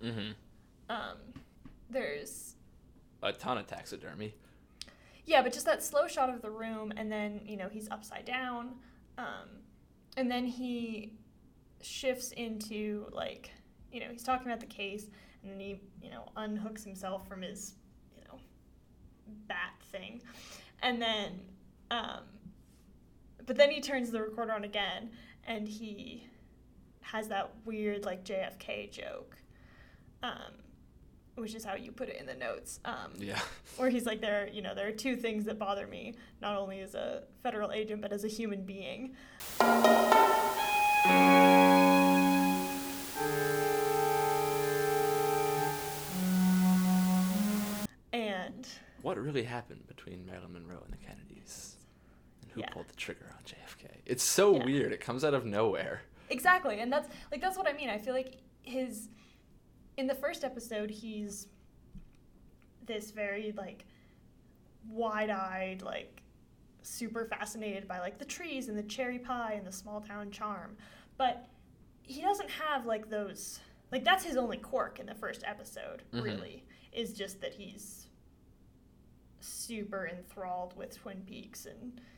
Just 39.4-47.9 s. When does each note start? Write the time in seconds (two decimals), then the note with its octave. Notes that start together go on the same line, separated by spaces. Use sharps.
39.60 A#3
39.84 D#5
40.12 A4
40.57 G#5
41.05 F#3 C#4
43.15 D3 G#4 A4 G5
46.09 F#3
47.31 G#3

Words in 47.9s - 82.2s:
and What really happened between Marilyn Monroe and the Kennedys? And who Yeah. pulled the trigger on JFK? It's so Yeah. weird. It comes out of nowhere. exactly and that's like that's what i mean i feel like his in the first episode he's this very like wide-eyed like super fascinated by like the trees and the cherry pie and the small town charm but he doesn't have like those like that's his only quirk in the first episode Mhm. really is just that he's super enthralled with twin peaks and